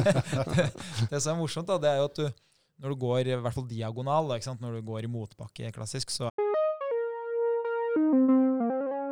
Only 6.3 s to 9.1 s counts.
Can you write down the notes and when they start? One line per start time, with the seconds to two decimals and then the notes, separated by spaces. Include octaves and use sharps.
6.38 G#4
6.54 D#5
6.81 C#5
6.91 A#4
7.64 A#4
7.96 D#4
8.13 C4
8.28 C4
8.60 A#3
8.70 C4
8.81 C#4
8.86 C4
8.91 C#4